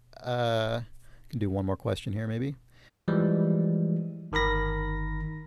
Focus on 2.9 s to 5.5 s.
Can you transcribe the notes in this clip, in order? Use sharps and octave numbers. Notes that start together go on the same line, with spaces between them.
E3 F3 G3 G#3
G1 D#3 A#4 B5 A#6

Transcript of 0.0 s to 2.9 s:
Uh, I can do one more question here, maybe.